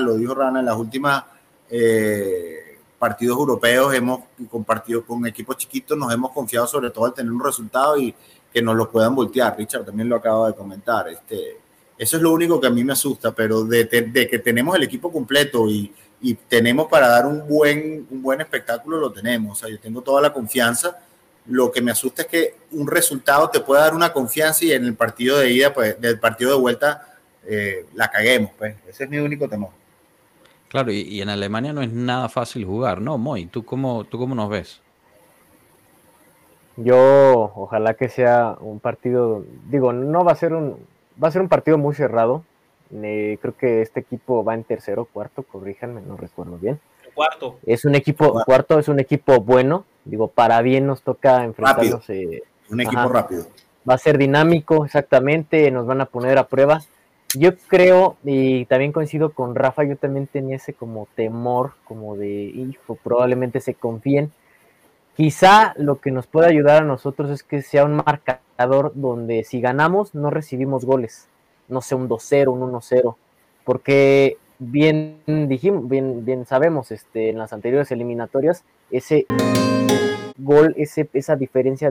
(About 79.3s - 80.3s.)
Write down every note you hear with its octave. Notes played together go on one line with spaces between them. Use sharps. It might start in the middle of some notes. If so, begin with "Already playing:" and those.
Already playing: A#2 G#3 C4
D#5
C5
G#4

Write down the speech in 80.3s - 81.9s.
gol, ese, esa diferencia